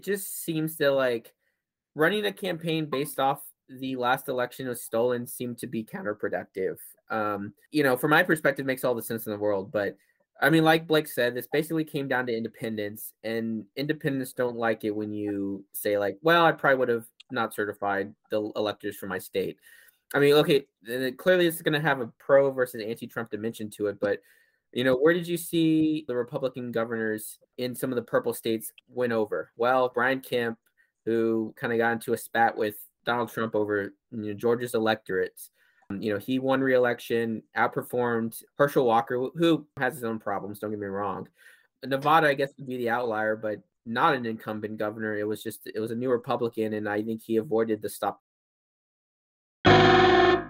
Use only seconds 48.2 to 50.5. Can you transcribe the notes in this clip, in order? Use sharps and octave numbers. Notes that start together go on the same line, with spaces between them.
G#1 B3 F4 F#4